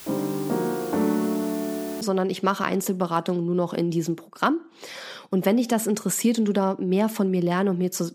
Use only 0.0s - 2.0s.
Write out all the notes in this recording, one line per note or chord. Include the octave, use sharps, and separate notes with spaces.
D3 G3 C4 D#4
F3 A#3 D#4 F#4
F#3 A3 D4 F#4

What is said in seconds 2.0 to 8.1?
sondern ich mache Einzelberatung nur noch in diesem Programm. Und wenn dich das interessiert und du da mehr von mir lernen und mir zu,